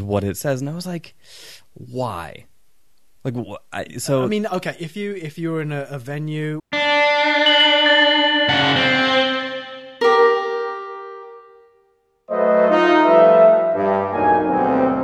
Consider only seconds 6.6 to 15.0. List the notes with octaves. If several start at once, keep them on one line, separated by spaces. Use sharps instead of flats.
D4
F#7
A6
C#3 F#5
C4
G4 A#4
F#3 A3 B4 C5 D#5
D#4 F4
F3 G3 A3 B4 E5
G2
B1 E2 F#3 A#3 D#4 G#5
D2 G2 B2 F#3 C4